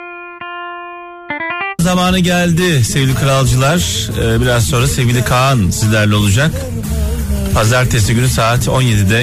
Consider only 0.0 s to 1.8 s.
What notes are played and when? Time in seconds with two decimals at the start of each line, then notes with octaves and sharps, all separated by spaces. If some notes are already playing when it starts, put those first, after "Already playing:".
Already playing: F4
0.41 F4
1.30 D4
1.40 E4
1.50 F4
1.61 G4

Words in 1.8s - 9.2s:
zamanı geldi sevgili kralcılar. Ee, biraz sonra sevgili Kaan sizlerle olacak. Pazartesi günü saat 17'de